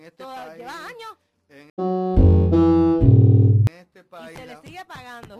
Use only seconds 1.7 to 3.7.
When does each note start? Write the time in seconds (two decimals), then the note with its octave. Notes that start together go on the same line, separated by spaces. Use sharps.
1.78 F#3
2.16 G#1 F2
2.52 E3
3.01 D#1 G#2 B2